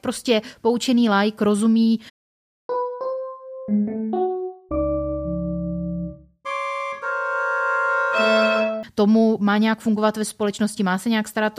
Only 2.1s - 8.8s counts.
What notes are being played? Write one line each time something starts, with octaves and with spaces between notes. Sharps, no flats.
B4
C5
G#3
A3
F#4
C#2 D#4 D5 D6
F3
C#5 C6 D6
A#4 C5 C#5
A3 E5